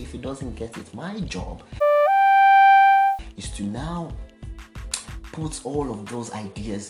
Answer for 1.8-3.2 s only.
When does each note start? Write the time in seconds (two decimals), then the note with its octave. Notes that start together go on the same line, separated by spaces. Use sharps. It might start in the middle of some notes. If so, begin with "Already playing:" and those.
Already playing: D5
2.08 G5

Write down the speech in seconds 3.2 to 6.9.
is to now put all of those ideas